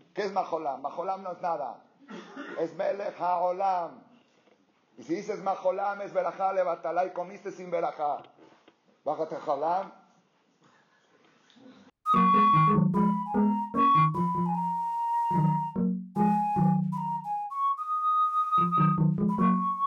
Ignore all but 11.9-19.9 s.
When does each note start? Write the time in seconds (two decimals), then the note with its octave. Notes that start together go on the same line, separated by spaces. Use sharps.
12.06 D#6
12.13 F#3 A#3 C#6
12.34 G#3 B3
12.53 D#3
12.67 G#3
12.74 D#3 F#3
12.94 F3 G#3 B5
13.26 G#5
13.34 G#3 B3 A#5
13.74 A#3 C#4 C#6
13.95 D#3
14.14 F3 B5
14.35 F3
14.46 G#5
14.55 A#5
15.31 F3
15.35 D#3 F#3
15.76 F#3 A#3
16.16 F3 G#3 G#5
16.56 D#3 F#3
16.92 B5
16.97 A#5
17.24 G#5
17.50 C#6
17.78 D#6
18.58 F3
18.77 D#3 F#3
18.98 D#3 F#3
19.18 F3 G#3
19.29 B5
19.38 F#3 A#3 C#6